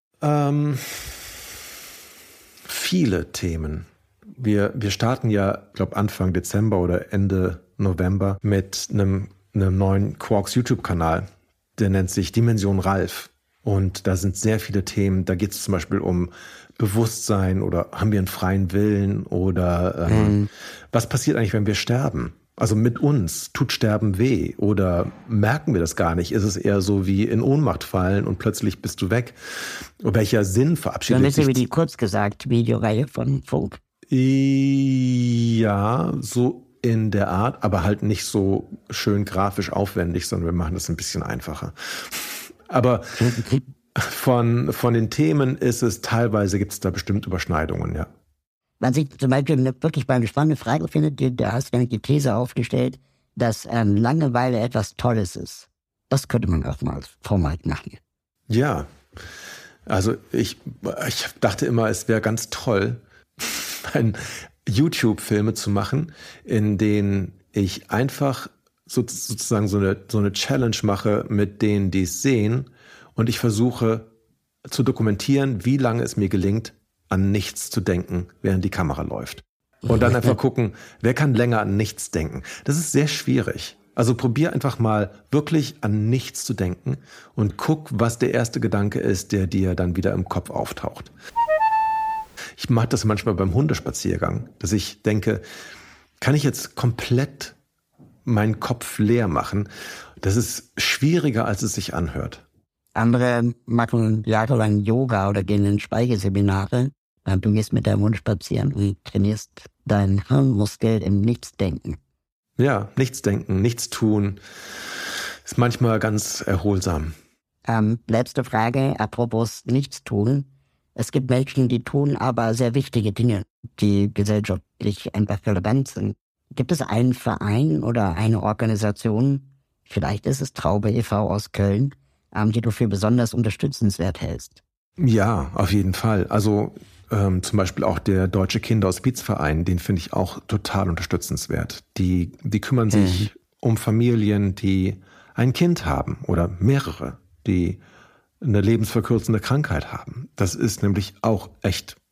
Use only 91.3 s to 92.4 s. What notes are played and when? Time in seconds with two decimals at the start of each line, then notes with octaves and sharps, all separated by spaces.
91.36 A#5
91.47 D#5
91.59 A5
91.70 A5